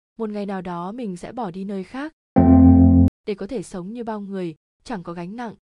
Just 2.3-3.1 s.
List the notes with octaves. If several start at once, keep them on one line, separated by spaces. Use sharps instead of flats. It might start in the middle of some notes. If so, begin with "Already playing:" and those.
F2 F3 A3 C4